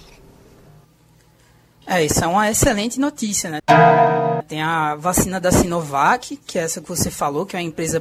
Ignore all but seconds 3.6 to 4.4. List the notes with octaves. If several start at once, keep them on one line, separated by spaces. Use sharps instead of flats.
C#3 E3 A#3 B3 D#4